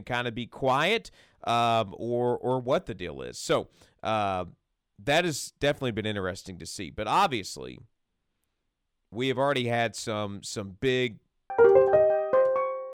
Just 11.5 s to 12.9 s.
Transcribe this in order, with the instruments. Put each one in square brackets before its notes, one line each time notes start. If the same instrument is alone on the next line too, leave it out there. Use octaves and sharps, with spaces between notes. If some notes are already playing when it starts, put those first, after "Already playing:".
Already playing: [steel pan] G5
[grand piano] A#4
[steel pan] G4
[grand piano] C5
[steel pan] G5
[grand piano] D#5
[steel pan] G5
C5
C#6